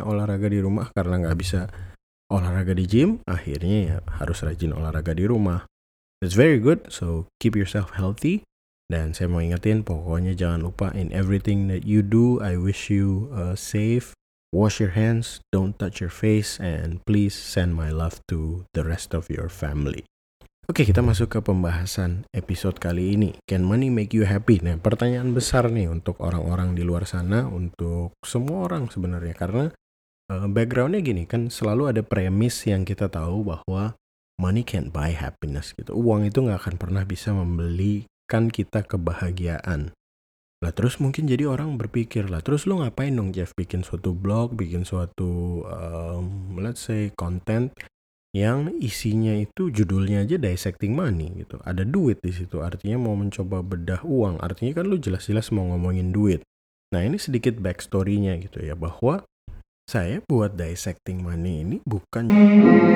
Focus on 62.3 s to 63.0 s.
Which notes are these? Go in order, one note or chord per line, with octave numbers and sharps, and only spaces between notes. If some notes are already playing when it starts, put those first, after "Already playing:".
Already playing: G#3
A2 F3 G#3 B3 F4 G#4